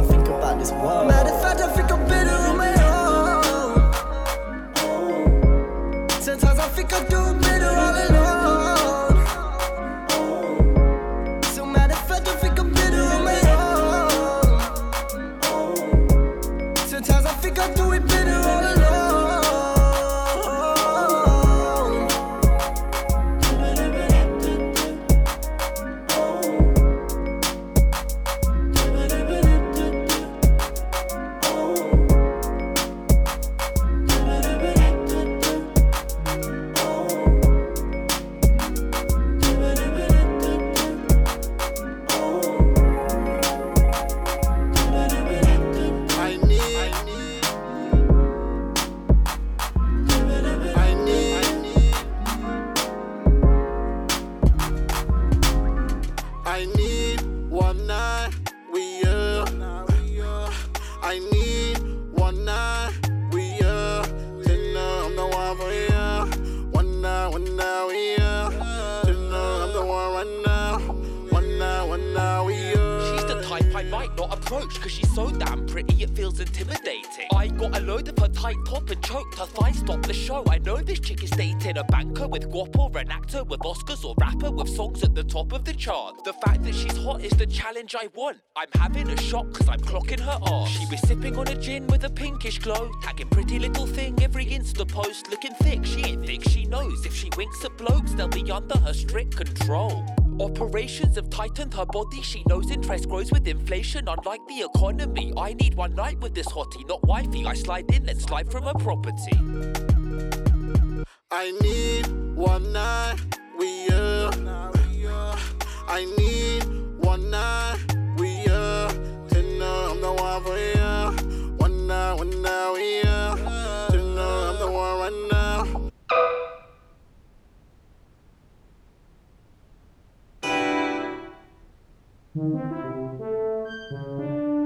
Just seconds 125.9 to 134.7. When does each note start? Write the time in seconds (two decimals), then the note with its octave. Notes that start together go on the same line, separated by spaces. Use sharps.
126.09 B4 E5 D6 D#6
130.43 A2 D4 E4 F#4 G4 B4
132.35 D#3
132.53 C4
132.71 E4
132.84 C3
133.19 A3
133.65 G6
133.91 C#3
134.19 D4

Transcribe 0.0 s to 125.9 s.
I think about this world. Matter of fact, I think I'm better on my Sometimes I think I do better all alone. I think I'm better on my own. Sometimes I think I do it better all alone. Is the challenge I want I'm having a shock cause I'm clocking her off She was sipping on a gin with a pinkish glow Tagging pretty little thing every Insta post Looking thick, she ain't thick, she knows If she winks at blokes they'll be under her strict control Operations have tightened her body. She knows interest grows with inflation. Unlike the economy, I need one night with this hottie, not wifey. I slide in, let's slide from her property. I need one night with you. I need one night with you. To know I'm the one for you. One night, one night with you. To know I'm the one right now.